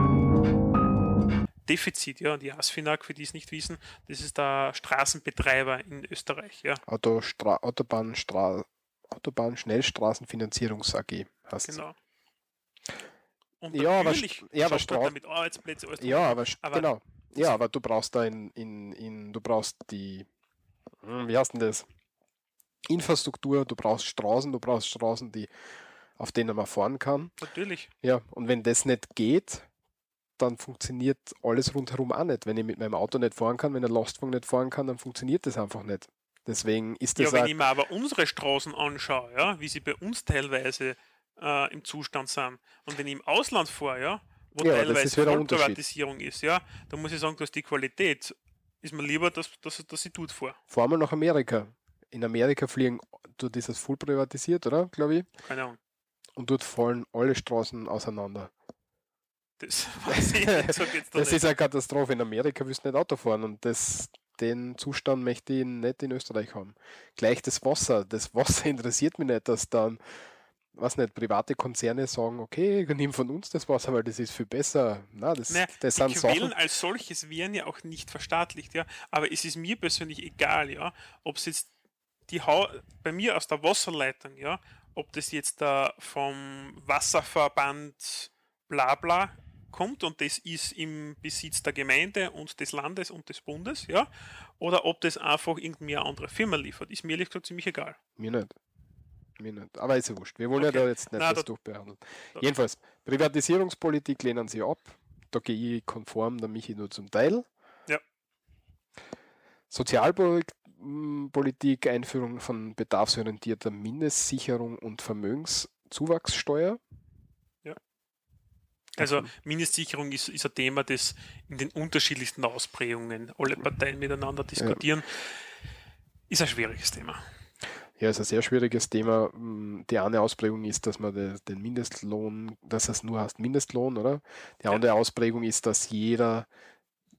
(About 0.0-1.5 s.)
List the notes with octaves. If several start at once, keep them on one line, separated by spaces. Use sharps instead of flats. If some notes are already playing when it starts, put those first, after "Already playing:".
Already playing: F1 C#3 G3 C#6
D#2
G#1
C4
G3 D#6
G2
C#2